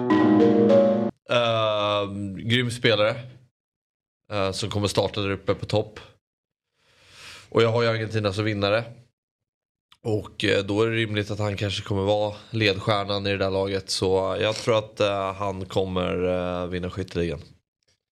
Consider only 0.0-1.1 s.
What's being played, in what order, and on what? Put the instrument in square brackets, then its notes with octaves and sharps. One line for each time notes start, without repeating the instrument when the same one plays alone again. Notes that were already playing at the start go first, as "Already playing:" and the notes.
Already playing: [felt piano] B2
[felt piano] G#2 [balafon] D#4
[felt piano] A#2
G#2
[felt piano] G#2 [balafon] A#4
[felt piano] A#2 [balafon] C#5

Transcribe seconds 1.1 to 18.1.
uh, grym spelare. eh, som kommer starta där uppe på topp. Och jag har ju Argentina som vinnare. Och eh, då är det rimligt att han kanske kommer vara ledstjärnan i det där laget. Så jag tror att han kommer uh, vinna skytteligan.